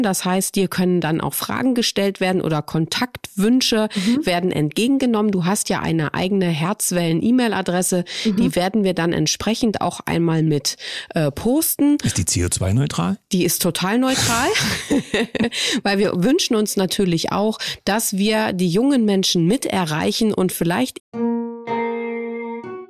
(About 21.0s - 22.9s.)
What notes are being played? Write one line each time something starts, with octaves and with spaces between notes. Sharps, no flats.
A#3
A#3 G#4 A4 C5
F#4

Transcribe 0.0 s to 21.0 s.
Das heißt, dir können dann auch Fragen gestellt werden oder Kontaktwünsche mhm. werden entgegengenommen. Du hast ja eine eigene Herzwellen-E-Mail-Adresse. Mhm. Die werden wir dann entsprechend auch einmal mit äh, posten. Ist die CO2-neutral? Die ist total neutral, weil wir wünschen uns natürlich auch, dass wir die jungen Menschen mit erreichen und vielleicht